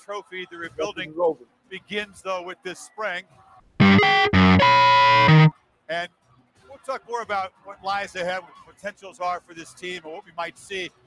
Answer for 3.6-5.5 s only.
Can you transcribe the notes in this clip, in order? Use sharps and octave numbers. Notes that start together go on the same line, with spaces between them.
G2 G3
G#4 G5
F#2
C#5 B5
D#3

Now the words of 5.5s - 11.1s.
And we'll talk more about what lies ahead, what potentials are for this team, and what we might see